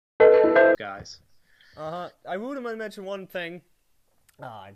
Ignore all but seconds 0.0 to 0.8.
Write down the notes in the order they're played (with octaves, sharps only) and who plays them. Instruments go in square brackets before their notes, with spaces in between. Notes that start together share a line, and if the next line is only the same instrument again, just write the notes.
[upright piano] A4 [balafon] B4 D#5
[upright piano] E4
[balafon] C5 E5